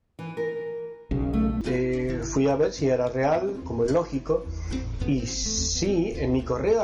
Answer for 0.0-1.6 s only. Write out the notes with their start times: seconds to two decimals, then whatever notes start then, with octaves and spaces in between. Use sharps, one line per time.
0.19 E3
0.37 A#4
1.11 B1 C#3
1.33 A3